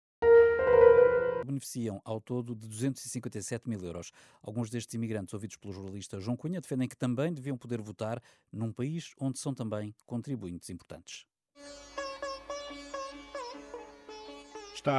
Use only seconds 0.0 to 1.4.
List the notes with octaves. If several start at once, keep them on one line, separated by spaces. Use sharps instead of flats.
A#4
C5
B4
A#4
B4
B4